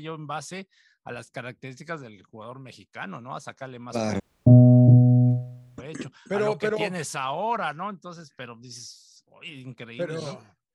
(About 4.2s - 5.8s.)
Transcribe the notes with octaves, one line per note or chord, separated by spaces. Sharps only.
B2
B2